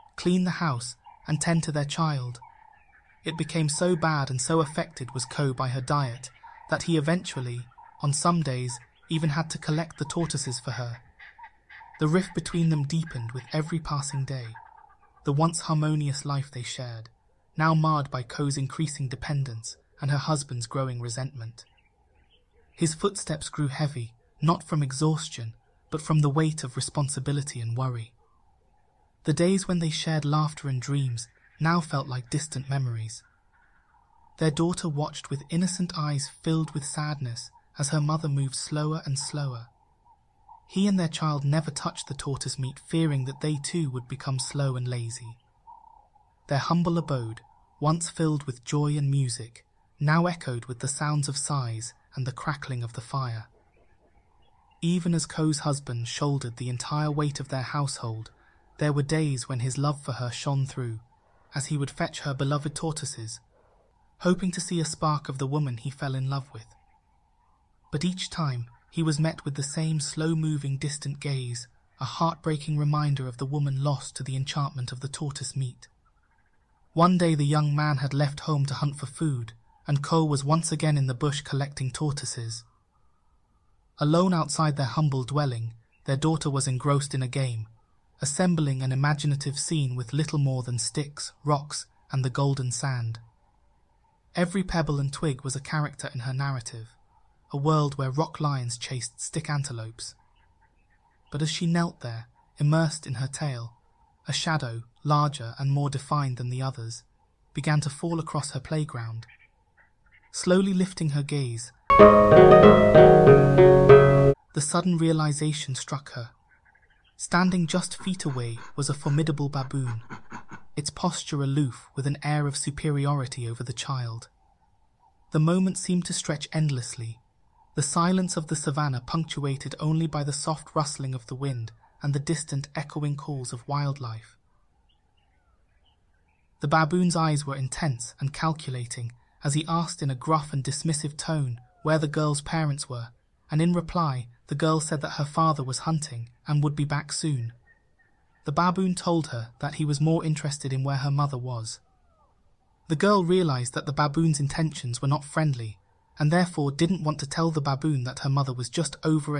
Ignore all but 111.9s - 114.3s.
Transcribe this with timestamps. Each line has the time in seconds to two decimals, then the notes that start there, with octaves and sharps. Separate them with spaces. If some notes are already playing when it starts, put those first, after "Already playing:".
Already playing: C#5
111.99 G#2 D#5
112.31 D#3
112.36 F#3
112.51 D#5
112.63 G#2 E5
112.95 D#3 F#3
113.27 C#3
113.58 F#3
113.89 C#3 E5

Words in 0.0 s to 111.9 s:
clean the house, and tend to their child. It became so bad and so affected was Ko by her diet that he eventually, on some days, even had to collect the tortoises for her. The rift between them deepened with every passing day. The once harmonious life they shared, now marred by Ko's increasing dependence and her husband's growing resentment. His footsteps grew heavy, not from exhaustion, but from the weight of responsibility and worry. The days when they shared laughter and dreams now felt like distant memories. Their daughter watched with innocent eyes filled with sadness as her mother moved slower and slower. He and their child never touched the tortoise meat, fearing that they too would become slow and lazy. Their humble abode, once filled with joy and music, now echoed with the sounds of sighs and the crackling of the fire. Even as Ko's husband shouldered the entire weight of their household, there were days when his love for her shone through, as he would fetch her beloved tortoises hoping to see a spark of the woman he fell in love with. But each time he was met with the same slow-moving distant gaze, a heartbreaking reminder of the woman lost to the enchantment of the tortoise meat. One day the young man had left home to hunt for food, and Ko was once again in the bush collecting tortoises. Alone outside their humble dwelling, their daughter was engrossed in a game, assembling an imaginative scene with little more than sticks, rocks, and the golden sand. Every pebble and twig was a character in her narrative, a world where rock lions chased stick antelopes. But as she knelt there, immersed in her tale, a shadow, larger and more defined than the others, began to fall across her playground. Slowly lifting her gaze,